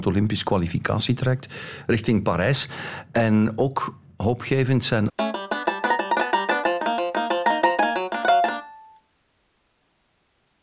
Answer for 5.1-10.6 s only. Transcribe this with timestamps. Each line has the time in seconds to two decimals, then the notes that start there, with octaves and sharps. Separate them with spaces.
5.19 A3 C#4
5.34 G3
5.51 B3 D4
5.67 G3 A5
5.84 B3 D4
5.90 A#5
5.99 G3 A5
6.11 A#5
6.17 D4
6.19 B3 A5
6.33 G3 A#5
6.49 B3 D4 A5
6.65 F3 A5
6.81 A#3 D#4
6.98 F3
7.15 A#3 D#4
7.30 F3 A5
7.46 A#3 D#4 A#5
7.63 F3 A#5
7.79 A#3 D#4 G#5
7.96 F#3
8.12 A#3 D4
8.25 F#5
8.28 F#3 F5
8.44 A#3 D4 A5